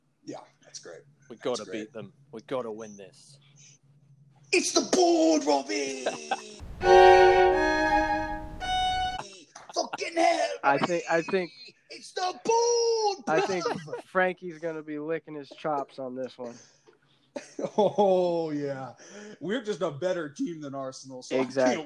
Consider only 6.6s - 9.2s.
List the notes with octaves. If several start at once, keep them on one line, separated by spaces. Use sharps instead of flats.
F#4 A#4 C#5 F#5 G5
D#4 G#5
F#5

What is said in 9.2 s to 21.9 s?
Fucking hell! I think I think It's the board. I think Frankie's going to be licking his chops on this one. Oh yeah, we're just a better team than Arsenal. So I, Exactly.